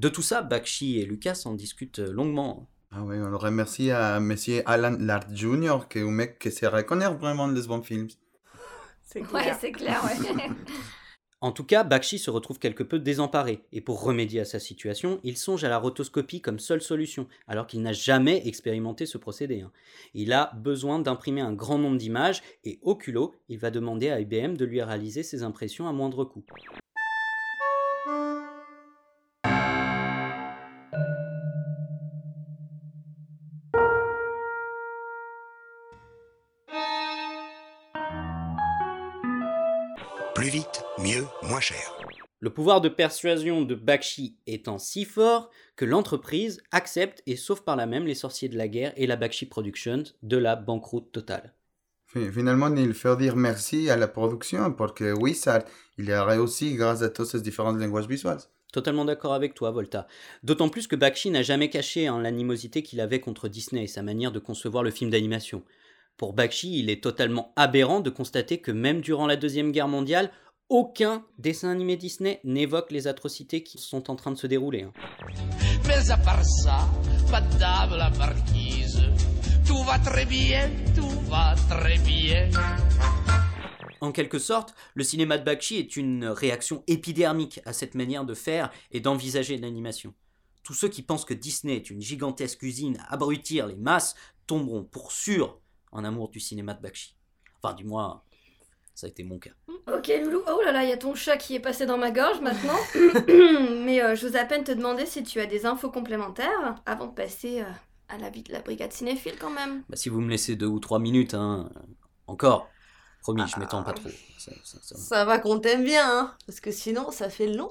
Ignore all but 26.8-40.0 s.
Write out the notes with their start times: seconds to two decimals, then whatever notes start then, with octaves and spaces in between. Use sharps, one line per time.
26.96 A5
27.61 C#5
28.06 D4
29.44 C2
30.93 D3 D#3
33.74 A#4 F6
36.69 D#4 A5
37.95 D#4
38.10 E2
38.58 G#5
38.80 F#4
39.24 B3
39.41 E5